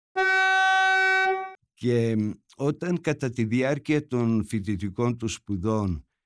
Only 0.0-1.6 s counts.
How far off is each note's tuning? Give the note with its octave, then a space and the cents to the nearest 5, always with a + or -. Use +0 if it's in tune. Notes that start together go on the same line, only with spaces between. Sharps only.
F#4 +45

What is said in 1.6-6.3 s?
και όταν κατά τη διάρκεια των φοιτητικών του σπουδών